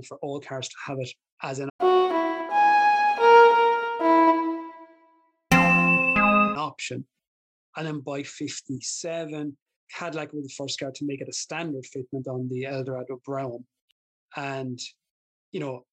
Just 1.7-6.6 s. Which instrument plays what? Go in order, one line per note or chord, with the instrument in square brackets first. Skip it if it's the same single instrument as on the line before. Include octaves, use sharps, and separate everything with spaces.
[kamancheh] F#4
E4
G#5
A#4
A#4
E4
[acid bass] F3 [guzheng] C4 [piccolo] E7
[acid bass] G#3 [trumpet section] D#6